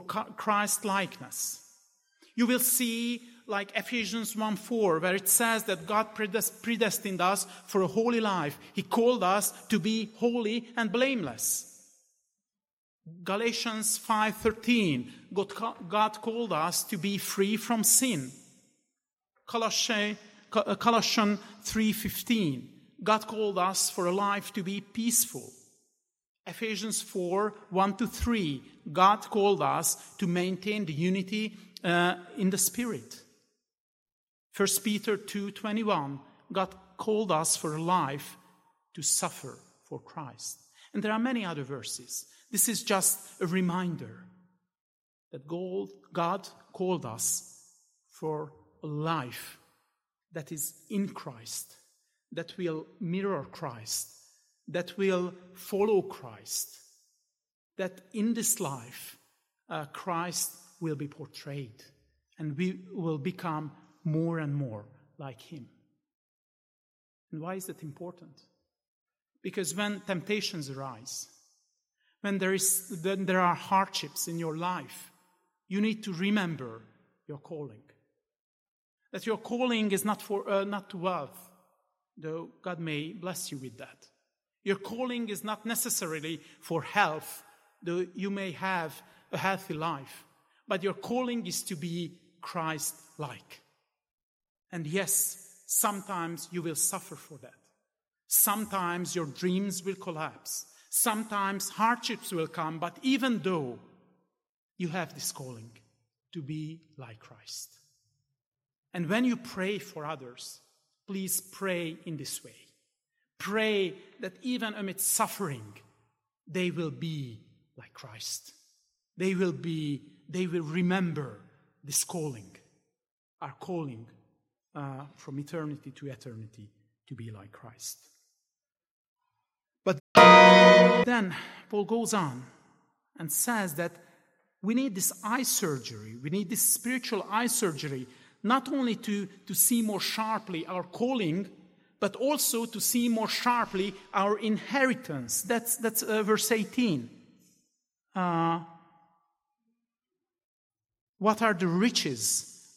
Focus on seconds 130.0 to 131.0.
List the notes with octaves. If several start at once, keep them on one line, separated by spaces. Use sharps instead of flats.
F#3 A#3 F4 A#4 B4 D#5 D#6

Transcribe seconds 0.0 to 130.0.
Christ likeness. You will see like Ephesians 1 4, where it says that God predestined us for a holy life. He called us to be holy and blameless. Galatians 5:13 God called us to be free from sin. Colossians 3:15 God called us for a life to be peaceful. Ephesians 4 1 to 3 God called us to maintain the unity uh, in the spirit. 1 Peter 2:21 God called us for a life to suffer for Christ. And there are many other verses. This is just a reminder that God called us for a life that is in Christ, that will mirror Christ, that will follow Christ, that in this life uh, Christ will be portrayed and we will become more and more like Him. And why is that important? Because when temptations arise, when there, is, when there are hardships in your life, you need to remember your calling. That your calling is not, for, uh, not to wealth, though God may bless you with that. Your calling is not necessarily for health, though you may have a healthy life. But your calling is to be Christ like. And yes, sometimes you will suffer for that. Sometimes your dreams will collapse. Sometimes hardships will come, but even though you have this calling to be like Christ. And when you pray for others, please pray in this way. Pray that even amid suffering, they will be like Christ. They will be, they will remember this calling, our calling uh, from eternity to eternity to be like Christ. But